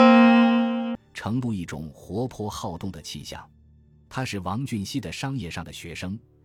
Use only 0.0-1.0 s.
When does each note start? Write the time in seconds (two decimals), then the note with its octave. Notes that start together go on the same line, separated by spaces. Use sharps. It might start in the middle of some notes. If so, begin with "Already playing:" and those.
Already playing: A#3 C4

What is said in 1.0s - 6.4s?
呈露一种活泼好动的气象，他是王俊熙的商业上的学生，